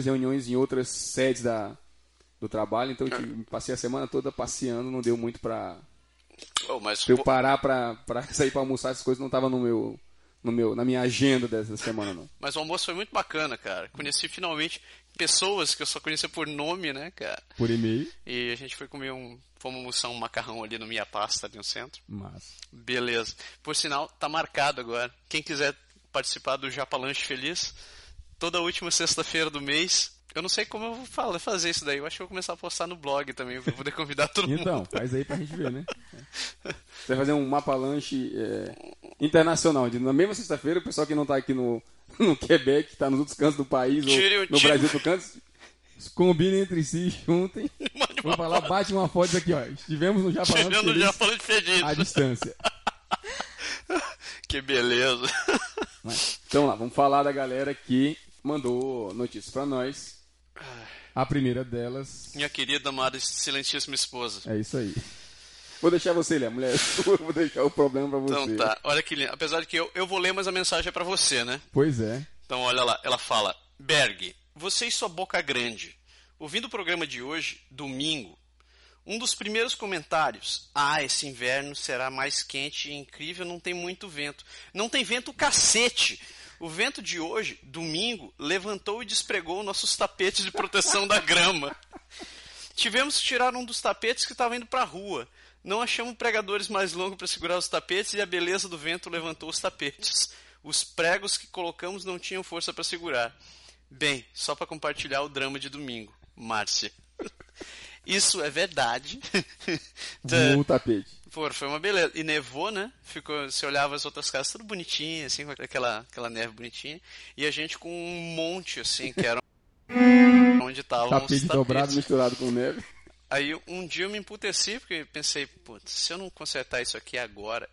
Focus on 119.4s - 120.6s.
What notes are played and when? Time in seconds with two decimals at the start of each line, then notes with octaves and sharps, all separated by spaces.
119.92 B3 C4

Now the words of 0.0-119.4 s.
reuniões em outras sedes da, do trabalho, então eu tive- passei a semana toda passeando, não deu muito pra, Oh, mas eu parar pra, pra sair pra almoçar, essas coisas não tava no meu, no meu, na minha agenda dessa semana, não. Mas o almoço foi muito bacana, cara. Conheci finalmente pessoas que eu só conhecia por nome, né, cara? Por e-mail, E a gente foi comer um. Fomos almoçar um macarrão ali no Minha Pasta, ali no centro. mas... Beleza. Por sinal, tá marcado agora. Quem quiser participar do Japa Lanche Feliz, toda última sexta-feira do mês. Eu não sei como eu vou fazer isso daí. Eu acho que eu vou começar a postar no blog também, pra poder convidar todo mundo. Então, faz aí pra gente ver, né? Você vai fazer um mapa lanche é, internacional. Na mesma sexta-feira, o pessoal que não tá aqui no, no Quebec, que tá nos outros cantos do país, Tire ou no tire- Brasil do canto, combinem entre si, juntem. Vamos falar, bate uma foto aqui, ó. Estivemos no Japão Tirando o feliz Japa Lanche Feliz. à distância. Que beleza. Mas, então lá, vamos falar da galera que mandou notícias pra nós. A primeira delas Minha querida, amada, excelentíssima esposa. é isso aí. Vou deixar você ler, a mulher é sua, vou deixar o problema pra você. Então tá, olha que lindo. Apesar de que eu, eu vou ler, mas a mensagem é pra você, né? Pois é. Então olha lá, ela fala: Berg, você e sua boca grande. Ouvindo o programa de hoje, domingo, Um dos primeiros comentários: Ah, esse inverno será mais quente e incrível, não tem muito vento. Não tem vento cacete! O vento de hoje, domingo, levantou e despregou nossos tapetes de proteção da grama. Tivemos que tirar um dos tapetes que estava indo para a rua. Não achamos pregadores mais longos para segurar os tapetes e a beleza do vento levantou os tapetes. Os pregos que colocamos não tinham força para segurar. Bem, só para compartilhar o drama de domingo. Márcia. Isso é verdade. No tapete. Pô, foi uma beleza. E nevou, né? Ficou, você olhava as outras casas tudo bonitinho, assim, com aquela, aquela neve bonitinha. E a gente com um monte, assim, que era